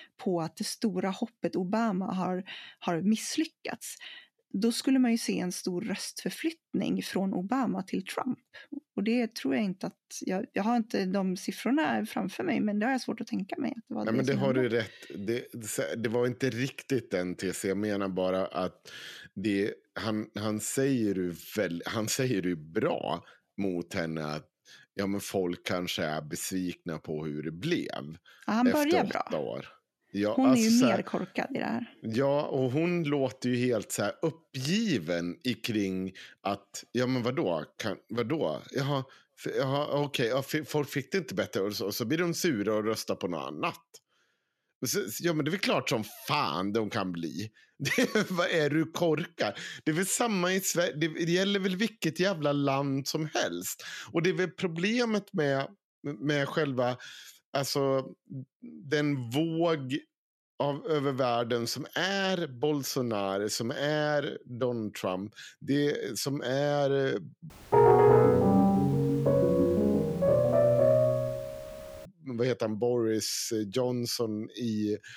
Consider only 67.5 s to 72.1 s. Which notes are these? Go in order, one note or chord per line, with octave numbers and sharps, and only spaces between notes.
B2 G#4 A#4
B3 F#4 G#4
G#4 A#4
B2 A4 B4
F#2
G3
F#2
C#3
A#3
C#3
F#2 B4 C#5
F3
F#2
G#3
D#3
F2
C#5
B2 C5 D5
B3
D5 E5
B2
B2 C#5 D#5